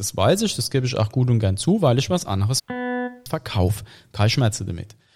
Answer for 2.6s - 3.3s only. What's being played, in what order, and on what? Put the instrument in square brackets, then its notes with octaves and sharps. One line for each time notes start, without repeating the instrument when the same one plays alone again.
[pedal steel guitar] B3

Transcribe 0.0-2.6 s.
Das weiß ich, das gebe ich auch gut und gern zu, weil ich was anderes